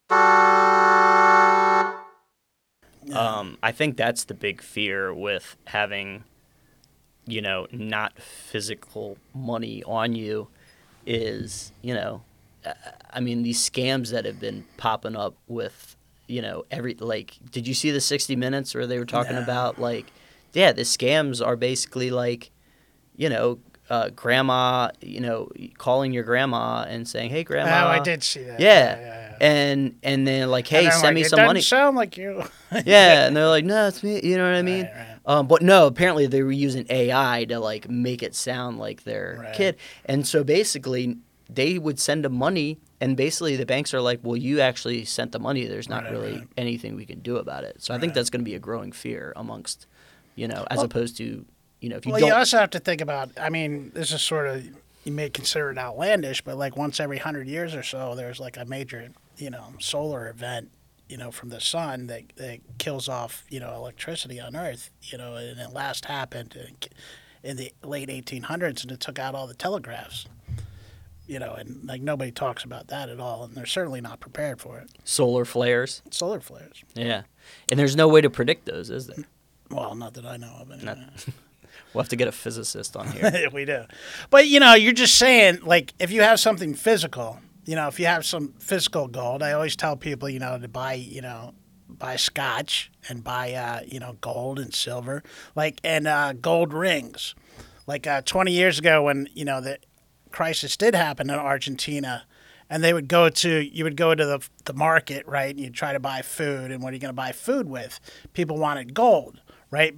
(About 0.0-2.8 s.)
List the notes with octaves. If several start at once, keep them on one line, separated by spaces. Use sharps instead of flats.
G3 F#4 A4